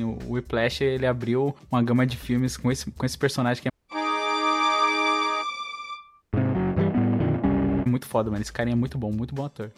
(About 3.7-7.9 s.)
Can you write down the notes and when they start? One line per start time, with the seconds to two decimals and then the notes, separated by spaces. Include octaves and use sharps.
3.94 D#4 G#4 D6
6.33 G#2 C3
6.55 F#1 D#2 F#3
6.76 G2 E3 F3 G3
6.95 A2 G3 B3
7.20 F2 A#2 D3 D#3
7.44 F#1 C2 G3 C#4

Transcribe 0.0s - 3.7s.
O Whiplash, ele abriu uma gama de filmes com esse, com esse personagem que é